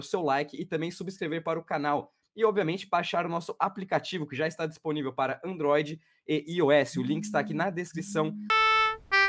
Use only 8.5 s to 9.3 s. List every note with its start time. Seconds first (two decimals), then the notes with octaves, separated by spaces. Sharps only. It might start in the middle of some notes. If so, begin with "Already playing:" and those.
Already playing: A4
9.12 G4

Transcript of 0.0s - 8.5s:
seu like e também subscrever para o canal. E, obviamente, baixar o nosso aplicativo, que já está disponível para Android e iOS. O link está aqui na descrição